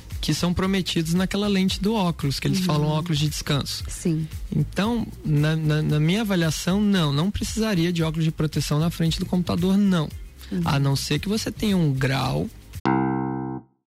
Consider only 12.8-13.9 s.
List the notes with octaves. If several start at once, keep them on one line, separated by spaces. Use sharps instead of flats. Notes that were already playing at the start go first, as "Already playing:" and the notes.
C2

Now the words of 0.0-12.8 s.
que são prometidos naquela lente do óculos, que eles uhum. falam óculos de descanso. Sim. Então, na, na, na, minha avaliação, não, não precisaria de óculos de proteção na frente do computador, não. Uhum. A não ser que você tenha um grau,